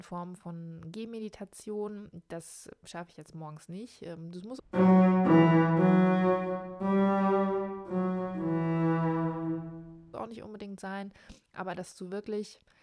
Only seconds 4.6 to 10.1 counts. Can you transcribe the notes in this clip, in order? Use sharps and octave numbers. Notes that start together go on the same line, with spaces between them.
F#3
E3
F#3
G3
F#3
E3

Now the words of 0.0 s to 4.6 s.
Form von Gehmeditation. Das schaffe ich jetzt morgens nicht. Ähm, das muss